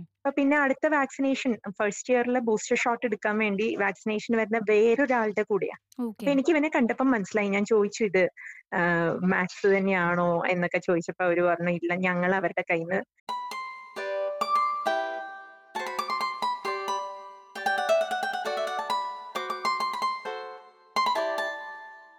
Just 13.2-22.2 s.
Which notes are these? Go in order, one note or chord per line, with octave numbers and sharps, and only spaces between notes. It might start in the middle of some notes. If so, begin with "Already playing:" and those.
B5
C6
G4 B4 D5
D6
C6
E4 G4 B4 G5
F#4 C5 A5
B5
D6
C6
C6
B5
G4 D5 C6
B5
G4 D5 G5
G5
F#5
E5
F#5
F#5
G5
F#5
F#4 A4 D5 F#5
E5
F#5
A5
B5
F#4 C5 D6
D6
C6
C6
B5
C6
F#4 A4 C5
C6
B5
E4 G4 D5 A5
A5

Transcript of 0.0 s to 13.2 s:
അപ്പൊ പിന്നെ അടുത്ത വാക്സിനേഷൻ ഫസ്റ്റ് ഇയറിലെ ബൂസ്റ്റർ ഷോട്ട് എടുക്കാൻ വേണ്ടി വാക്സിനേഷൻ വരുന്ന വേറൊരാളുടെ കൂടെയാണ് അപ്പൊ എനിക്ക് ഇവനെ കണ്ടപ്പം മനസ്സിലായി. ഞാൻ ചോദിച്ചു ഇത് മാത്സ് തന്നെയാണോ? എന്നൊക്കെ ചോദിച്ചപ്പോ അവർ പറഞ്ഞു ഇല്ല ഞങ്ങൾ അവരുടെ കയ്യിൽ നിന്ന്